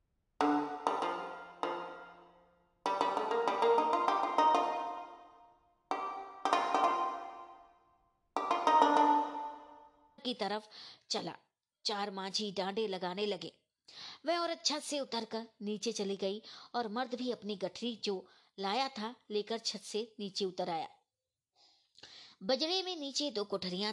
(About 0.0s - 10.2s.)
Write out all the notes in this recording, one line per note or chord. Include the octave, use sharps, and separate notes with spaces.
D3
G3
F3
F3
G3
G3
A3
A#3
G3
A#3
D#4
F4
G4
F4
D#4
F4
G4
G4
F4
G4
F4
G4
F4
D#4
D4
D4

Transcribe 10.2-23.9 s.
की तरफ़ चला। चार मांझी डांडे लगाने लगे। वह औरत छत से उतरकर नीचे चली गई और मर्द भी अपनी गठरी जो लाया था लेकर छत से नीचे उतर आया। बजड़े में नीचे दो कोठरियाँ